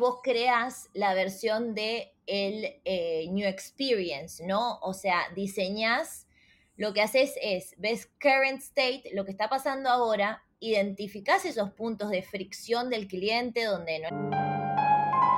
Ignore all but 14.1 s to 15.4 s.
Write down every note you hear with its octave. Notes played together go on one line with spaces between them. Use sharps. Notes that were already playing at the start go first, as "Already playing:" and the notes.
Already playing: G2 D3 G#3 F5
G5
G#5
C6
B5